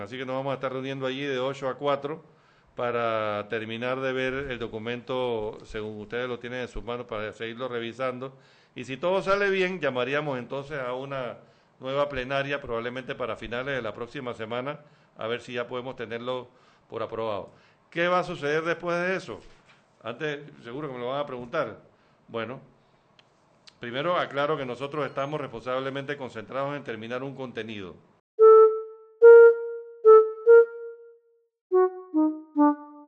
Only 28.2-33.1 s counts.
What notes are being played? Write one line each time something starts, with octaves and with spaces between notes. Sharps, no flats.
A4
A#4
A4
A#4
F#4
D#4
D4